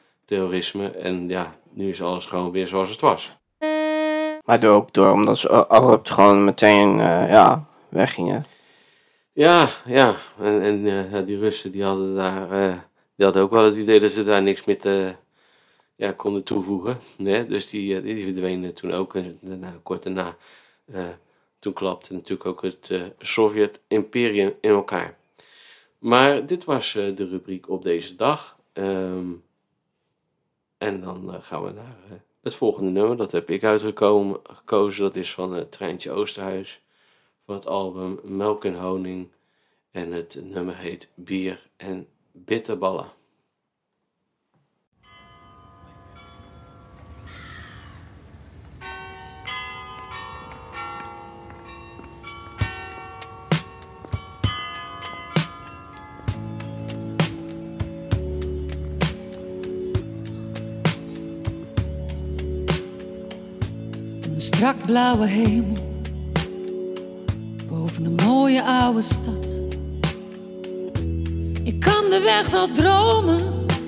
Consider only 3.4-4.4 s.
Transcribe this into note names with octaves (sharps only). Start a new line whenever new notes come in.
D#4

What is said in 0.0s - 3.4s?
terrorisme. En ja, nu is alles gewoon weer zoals het was.